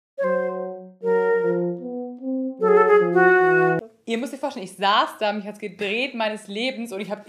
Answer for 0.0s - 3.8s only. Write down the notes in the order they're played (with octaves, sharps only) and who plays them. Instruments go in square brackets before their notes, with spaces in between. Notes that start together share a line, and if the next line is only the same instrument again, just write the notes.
[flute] C#5
[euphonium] F#3 [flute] C5
[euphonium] F#3 [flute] A#4
[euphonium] F3
B3
C4
[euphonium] F#3 [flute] A4
[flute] G#4
A4
G#4
[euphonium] F3
[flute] F#4
[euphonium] E3